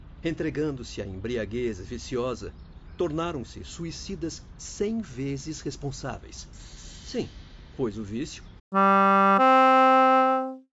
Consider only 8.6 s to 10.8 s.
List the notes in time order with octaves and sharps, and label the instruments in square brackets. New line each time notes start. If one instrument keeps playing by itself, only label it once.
[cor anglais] G3
C4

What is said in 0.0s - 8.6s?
entregando-se à embriaguez viciosa, tornaram-se suicidas cem vezes responsáveis. Sim, pois o vício,